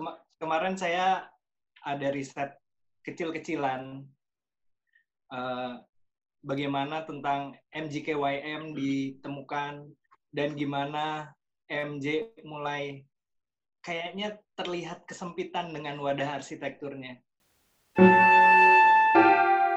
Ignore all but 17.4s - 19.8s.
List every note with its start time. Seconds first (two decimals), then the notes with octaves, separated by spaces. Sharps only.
17.98 F#3 A5
19.15 F4 G4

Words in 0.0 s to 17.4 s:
kemarin saya ada riset kecil-kecilan uh, bagaimana tentang MJKYM ditemukan dan gimana MJ mulai kayaknya terlihat kesempitan dengan wadah arsitekturnya.